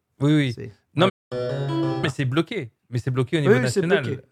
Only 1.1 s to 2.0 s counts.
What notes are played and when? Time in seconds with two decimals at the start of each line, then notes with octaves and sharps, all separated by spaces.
1.32 B2
1.49 C#3
1.69 E4
1.83 C3